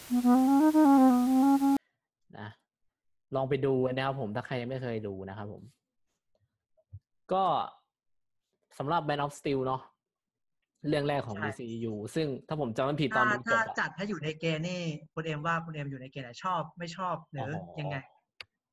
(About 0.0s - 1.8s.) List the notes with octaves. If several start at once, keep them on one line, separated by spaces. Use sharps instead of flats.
B3
B3
C4
C#4
D#4
D#4
C#4
C4
B3
C4
C#4
C#4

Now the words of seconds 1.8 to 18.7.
นะลองไปดูนะครับผมถ้าใครยังไม่เคยดูนะครับผมก็ สำหรับ Man of Steel เนาะ เรื่องแรกของใช่ DCU ซึ่งถ้าผมจำไม่ผิดตอถ้านดูจถ้าบอะจัดให้อยู่ในเกณฑ์นี่ คุณเอ็มว่าคุณเอ็มอยู่ในเกณฑ์ไหนชอบไม่ชอบหรือออยังไง